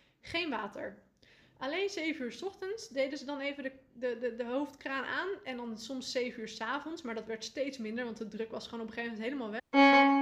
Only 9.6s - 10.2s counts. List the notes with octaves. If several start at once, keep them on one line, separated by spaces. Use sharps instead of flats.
C#4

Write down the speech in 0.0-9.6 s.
geen water. Alleen 7 uur s ochtends deden ze dan even de, de, de, de hoofdkraan aan. En dan soms 7 uur s avonds. Maar dat werd steeds minder, want de druk was gewoon op een gegeven moment helemaal